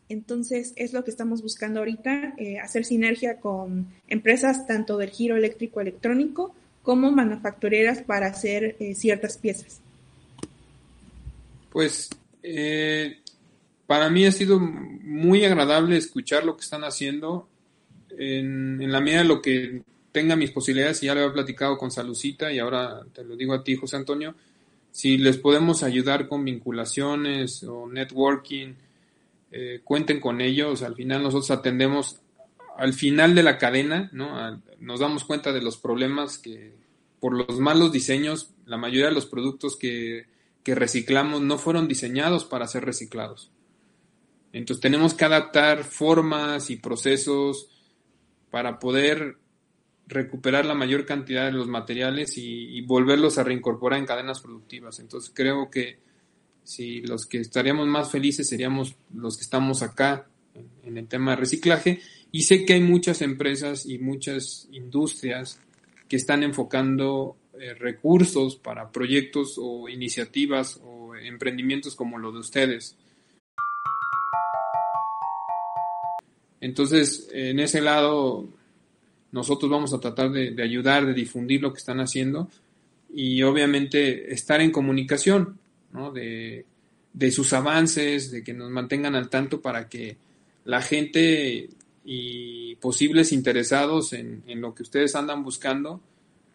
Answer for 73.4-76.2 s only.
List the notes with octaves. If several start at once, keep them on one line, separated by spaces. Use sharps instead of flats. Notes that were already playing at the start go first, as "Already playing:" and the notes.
D6 F6
C#6 E6
F6
C#6 E6
F5 A5
E5 G5
F5 A5
A5 C#6
G5 A#5
F5 A5
F5 A5
F5 A5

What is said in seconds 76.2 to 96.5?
Entonces, en ese lado, nosotros vamos a tratar de, ayudar, de difundir lo que están haciendo y obviamente estar en comunicación, ¿no? De, sus avances, de que nos mantengan al tanto para que la gente y posibles interesados en, en, lo que ustedes andan buscando,